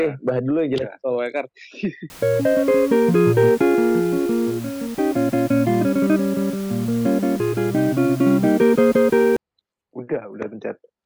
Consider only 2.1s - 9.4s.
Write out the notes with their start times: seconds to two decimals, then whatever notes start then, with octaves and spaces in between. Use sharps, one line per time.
2.22 A#2 A#4 C#5
2.39 C#4
2.45 C5 D#5
2.57 C#4
2.68 G#4 C5
2.74 C#4
2.91 A#3 G4 A#4
3.08 F3
3.14 F4 G#4
3.26 A#2
3.37 G4 A#4
3.43 A#3
3.61 C#4 F4 G#4
3.78 A#3
3.95 F3
4.13 C#4
4.29 A#3
4.47 A#2
4.64 C#4
4.81 A#3
4.98 C#4 D#4 G4
5.15 A#2 C#4 F4
5.32 A#2 C#4 F4
5.50 A#2 C#4
5.67 G3 F4
5.81 D#4
5.85 C#4
5.95 C#4
6.02 G3
6.10 D#4
6.19 C#4
6.37 G3
6.53 G3
6.70 A#2
6.88 A#3
7.05 G3 C#4 F4
7.22 A#3 C#4 F4
7.40 A#2 F4 G#4
7.57 G3 F4 G#4
7.74 C3 D#4 G4
7.92 C3
7.97 C#4 F4
8.09 C3
8.20 C#4 F4
8.26 G3
8.43 A#3 D#4 G4
8.60 A#3 G4 A#4
8.78 A#3 G#4 C5
8.95 A#3 G#4 C5
9.12 A#3 G4 A#4